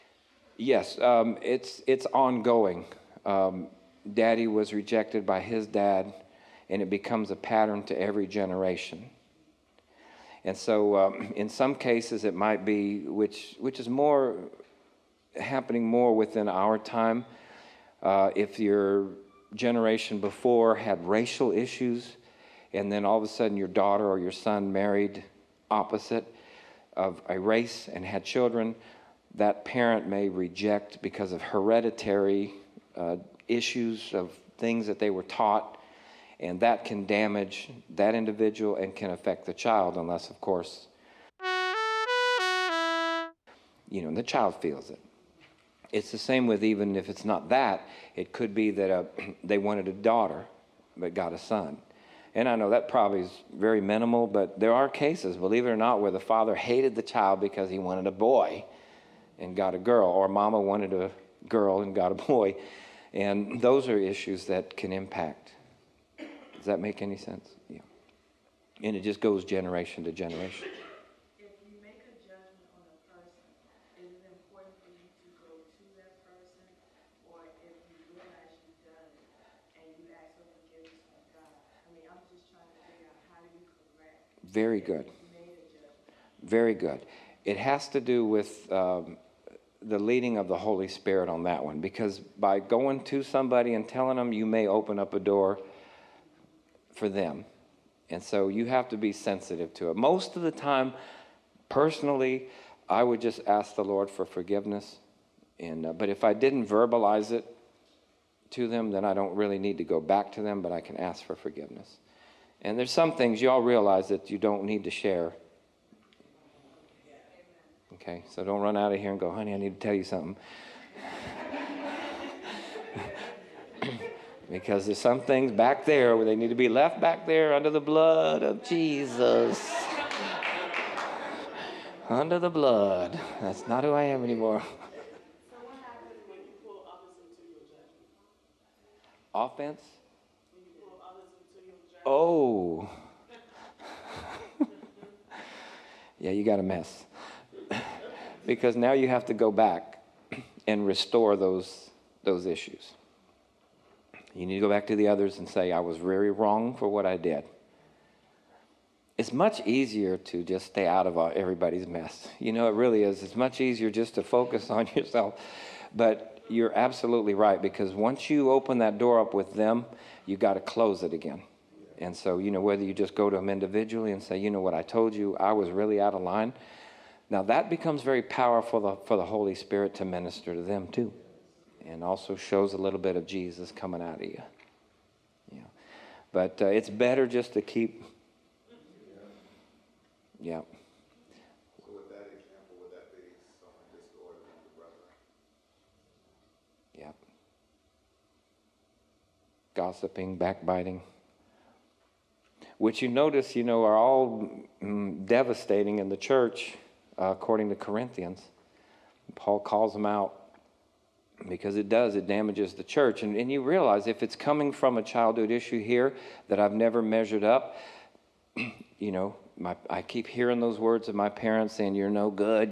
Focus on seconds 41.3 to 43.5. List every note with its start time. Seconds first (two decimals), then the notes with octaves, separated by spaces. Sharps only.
41.42 F#4
41.74 A4
42.06 B4
42.38 F#4
42.69 E4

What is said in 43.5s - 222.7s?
you know, the child feels it. It's the same with even if it's not that, it could be that uh, they wanted a daughter but got a son. And I know that probably is very minimal, but there are cases, believe it or not, where the father hated the child because he wanted a boy and got a girl, or mama wanted a girl and got a boy. And those are issues that can impact. Does that make any sense? Yeah. And it just goes generation to generation. If you make a judgment on a person, is it important for you to go to that person? Or if you realize you've done it and you ask for forgiveness from God? I mean, I'm just trying to figure out how do you correct? Very good. You made a judgment. Very good. It has to do with um, the leading of the Holy Spirit on that one, because by going to somebody and telling them, you may open up a door for them. And so you have to be sensitive to it. Most of the time, personally, I would just ask the Lord for forgiveness. And, uh, but if I didn't verbalize it to them, then I don't really need to go back to them, but I can ask for forgiveness. And there's some things you all realize that you don't need to share. Okay, so don't run out of here and go, honey, I need to tell you something. because there's some things back there where they need to be left back there under the blood of Jesus. under the blood. That's not who I am anymore. So what happens when you pull others into your judgment? Offense? Oh. yeah, you got a mess. Because now you have to go back and restore those, those issues. You need to go back to the others and say, I was very wrong for what I did. It's much easier to just stay out of uh, everybody's mess. You know, it really is. It's much easier just to focus on yourself. But you're absolutely right because once you open that door up with them, you got to close it again. And so, you know, whether you just go to them individually and say, you know what, I told you I was really out of line. Now, that becomes very powerful for the Holy Spirit to minister to them too. And also shows a little bit of Jesus coming out of you. Yeah. But uh, it's better just to keep. Yeah. So with that example, would that be someone the brother? Yeah. Gossiping, backbiting. Which you notice, you know, are all mm, devastating in the church, uh, according to Corinthians. Paul calls them out because it does, it damages the church. And, and you realize if it's coming from a childhood issue here that I've never measured up, you know, my, I keep hearing those words of my parents saying, You're no good,